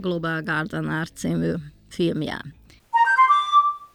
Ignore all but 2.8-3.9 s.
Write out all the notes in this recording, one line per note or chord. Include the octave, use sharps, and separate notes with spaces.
A#5
G6
C6
D6